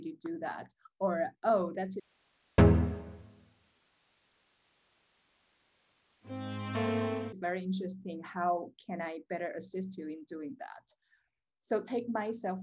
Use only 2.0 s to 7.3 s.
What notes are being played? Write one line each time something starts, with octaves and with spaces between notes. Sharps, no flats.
E2 G#2
G#2 C4
A3 A#3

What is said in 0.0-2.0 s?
you do that? Or, oh, that's